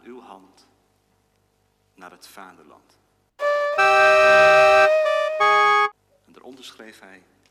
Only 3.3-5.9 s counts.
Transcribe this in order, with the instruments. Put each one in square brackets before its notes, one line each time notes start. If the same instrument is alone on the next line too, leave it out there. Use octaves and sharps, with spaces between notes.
[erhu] D5
[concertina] G4 G5 E6 [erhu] D#5
[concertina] D5
G#4 C#6